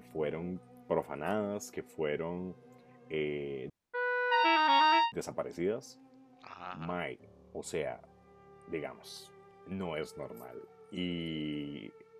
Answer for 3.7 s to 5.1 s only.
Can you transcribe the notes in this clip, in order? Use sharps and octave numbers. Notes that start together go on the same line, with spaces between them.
B4
A#5
E4
D#4
C#4 A#5
D#4
E4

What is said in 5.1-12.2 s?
desaparecidas, mae, o sea, digamos, no es normal. Y,